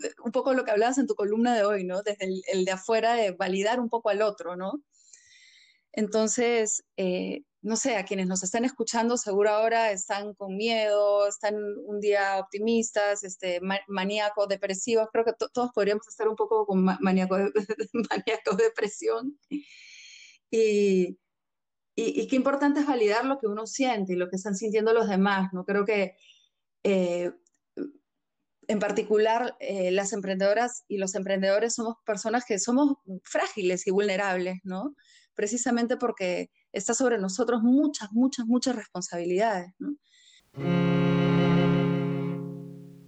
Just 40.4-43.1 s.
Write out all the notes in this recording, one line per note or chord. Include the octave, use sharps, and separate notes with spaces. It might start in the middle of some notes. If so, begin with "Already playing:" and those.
C#3 F3